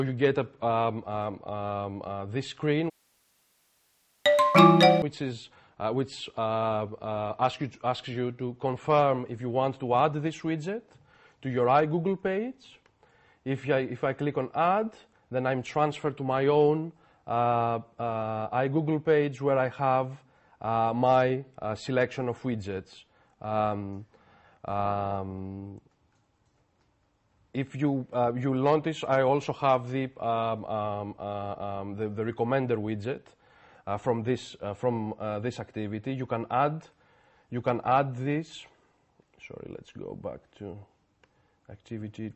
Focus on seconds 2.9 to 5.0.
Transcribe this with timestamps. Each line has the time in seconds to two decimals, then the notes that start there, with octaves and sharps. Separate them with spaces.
4.26 D5
4.39 C6
4.55 E3 G3 E4 F4 G#5 D6
4.81 C5 D5 F#5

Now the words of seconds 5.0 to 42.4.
which is which asks you, asks you to confirm if you want to add this widget to your iGoogle page. If I, if I click on add, then I'm transferred to my own uh, uh, iGoogle page where I have uh, my selection of widgets. Um, um, if you uh, you notice, I also have the um, um, uh, um, the, the, recommender widget uh, from this from this activity. You can add you can add this. Sorry, let's go back to activity